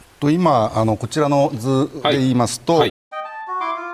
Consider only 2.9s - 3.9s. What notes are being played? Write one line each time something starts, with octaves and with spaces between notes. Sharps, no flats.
D#5 G5
A5
F#4
E4 C6 D6
F4